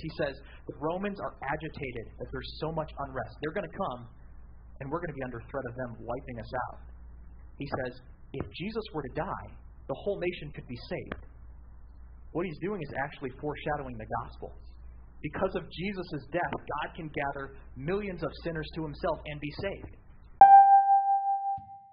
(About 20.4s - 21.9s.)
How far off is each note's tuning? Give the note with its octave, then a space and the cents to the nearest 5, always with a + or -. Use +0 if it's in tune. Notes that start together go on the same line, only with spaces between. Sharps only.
G5 +15